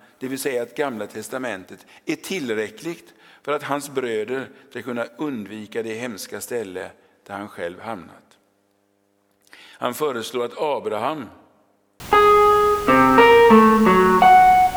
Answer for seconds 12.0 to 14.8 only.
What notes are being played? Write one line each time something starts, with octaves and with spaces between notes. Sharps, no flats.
G#4
C3
A#4
A3
F#3
F#5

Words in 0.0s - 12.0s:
det vill säga att Gamla testamentet, är tillräckligt för att hans bröder ska kunna undvika det hemska ställe där han själv hamnat. Han föreslår att Abraham,